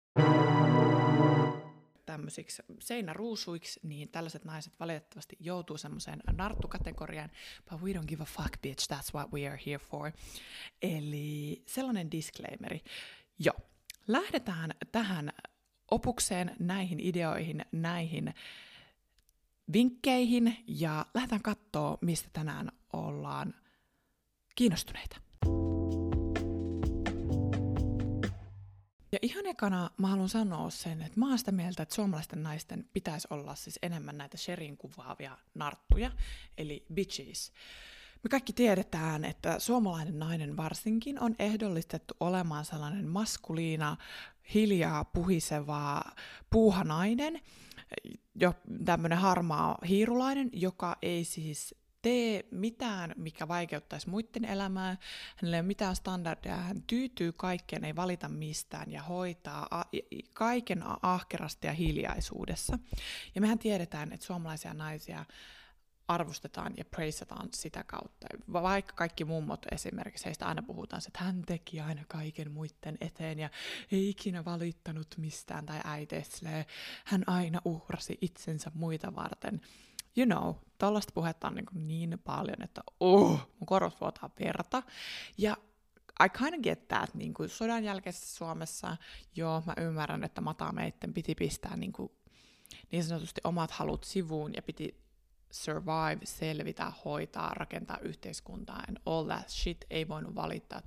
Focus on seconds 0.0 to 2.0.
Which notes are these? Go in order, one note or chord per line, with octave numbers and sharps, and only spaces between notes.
B2 D3 D#3 B5